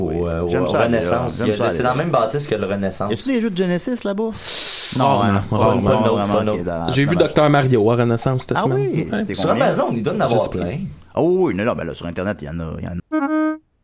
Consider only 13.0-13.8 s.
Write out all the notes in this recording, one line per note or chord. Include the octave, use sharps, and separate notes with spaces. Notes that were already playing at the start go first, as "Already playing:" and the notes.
D#4
C#4
D#4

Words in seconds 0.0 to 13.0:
Oui. euh, J'aime ça. Renaissance. C'est dans le même bâtisse que le Renaissance. Y a-tu des jeux de Genesis là-bas? Hein. non, non. dans- J'ai vu Docteur Mario à Renaissance cette Ah semaine. oui? Ouais. T'es Sur? Amazon, il doit en Je avoir sais pas. plein. Oh oui, non, non, ben là, sur Internet, il y en a, il y en